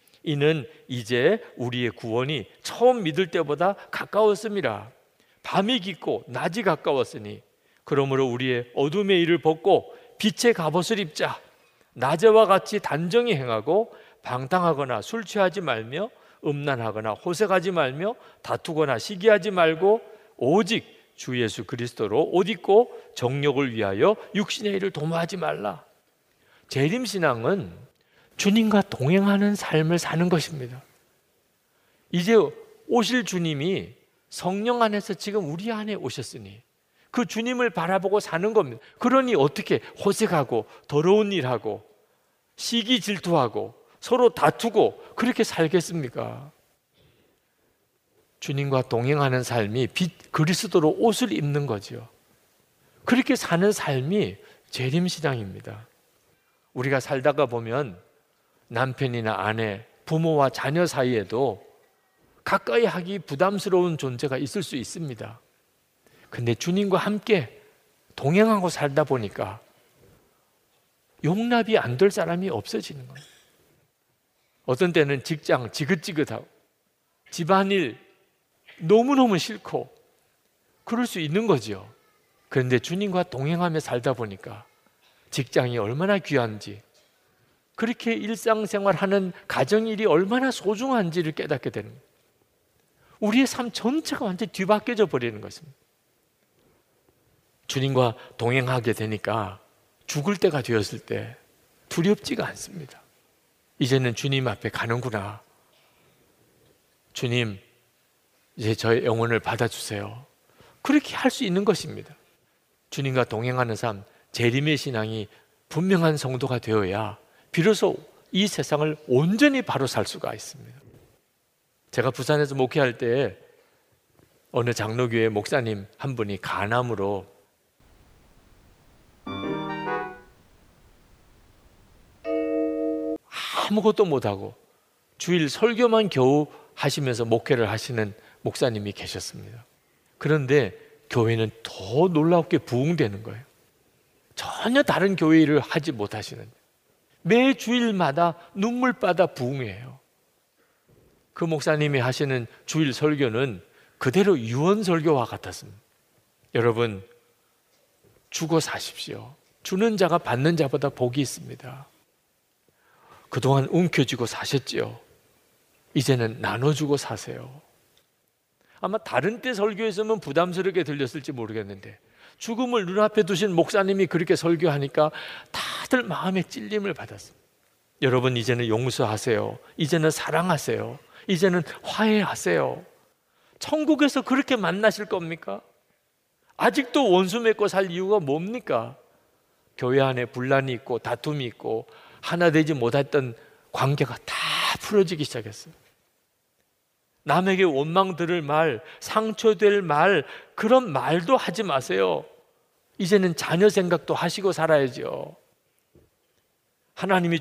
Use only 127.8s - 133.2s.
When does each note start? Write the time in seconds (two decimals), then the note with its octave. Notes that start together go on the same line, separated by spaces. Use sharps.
129.26 G2 D6
129.43 D#3 G3 A#4
129.69 G5 A#5
129.86 F#4 G#4 B4
132.24 D#4 A#4 C#5 E5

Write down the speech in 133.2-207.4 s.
아무것도 못하고 주일 설교만 겨우 하시면서 목회를 하시는 목사님이 계셨습니다. 그런데 교회는 더 놀랍게 부흥되는 거예요. 전혀 다른 교회 일을 하지 못하시는 매 주일마다 눈물바다 부흥해요. 그 목사님이 하시는 주일 설교는 그대로 유언 설교와 같았습니다. 여러분 죽어 사십시오. 주는 자가 받는 자보다 복이 있습니다. 그동안 움켜쥐고 사셨지요. 이제는 나눠주고 사세요. 아마 다른 때 설교했으면 부담스럽게 들렸을지 모르겠는데 죽음을 눈앞에 두신 목사님이 그렇게 설교하니까 다들 마음에 찔림을 받았습니다. 여러분 이제는 용서하세요. 이제는 사랑하세요. 이제는 화해하세요. 천국에서 그렇게 만나실 겁니까? 아직도 원수 맺고 살 이유가 뭡니까? 교회 안에 분란이 있고 다툼이 있고 하나 되지 못했던 관계가 다 풀어지기 시작했어요. 남에게 원망 들을 말, 상처될 말, 그런 말도 하지 마세요. 이제는 자녀 생각도 하시고 살아야죠. 하나님이